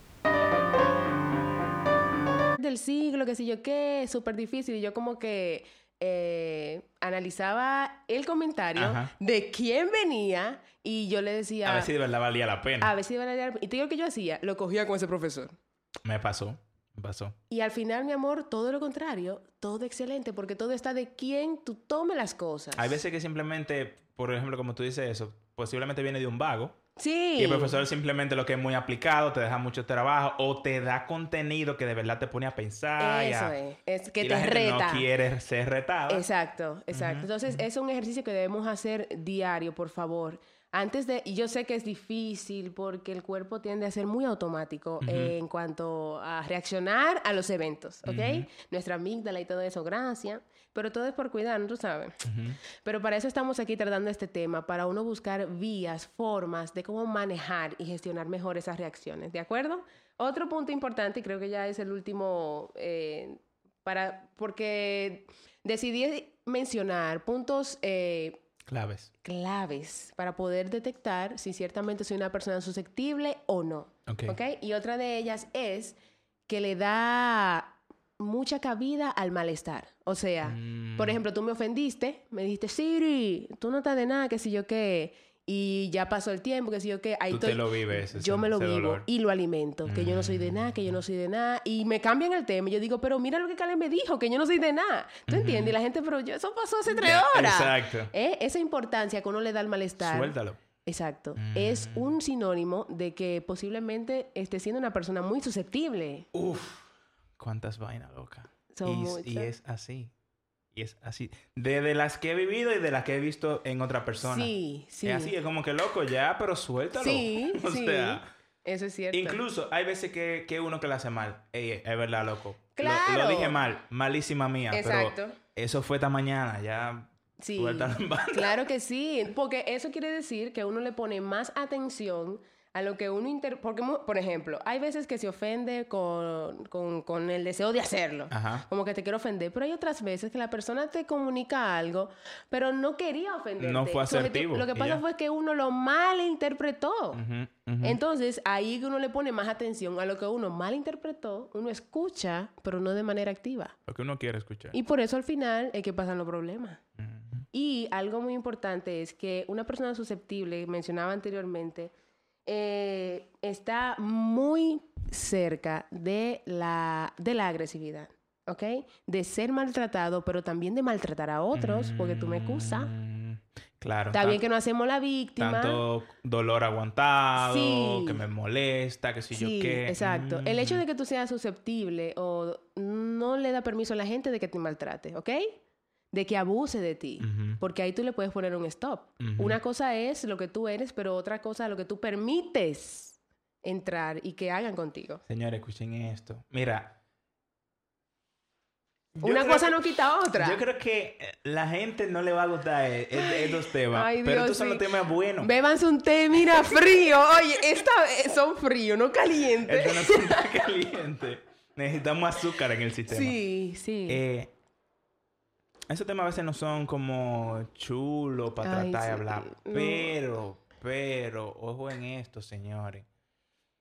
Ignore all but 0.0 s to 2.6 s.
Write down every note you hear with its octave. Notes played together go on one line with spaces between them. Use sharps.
G2 D#5
D5
D#5
F3 D5
C5
G2 C#5
D3
G2
F3
G2 D5
D3
C#5
D5